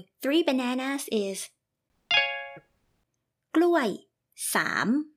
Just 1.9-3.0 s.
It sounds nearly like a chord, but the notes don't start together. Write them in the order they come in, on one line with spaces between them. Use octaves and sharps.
F5 G#5 C#5